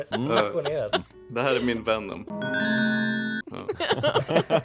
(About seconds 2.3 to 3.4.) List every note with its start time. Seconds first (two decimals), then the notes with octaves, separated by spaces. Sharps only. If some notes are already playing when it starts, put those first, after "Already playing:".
Already playing: G#2 E3
2.41 C3 F#6
2.54 G6
2.60 A3 G#6 A6
2.78 C3 F#6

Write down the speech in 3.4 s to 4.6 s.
Ja.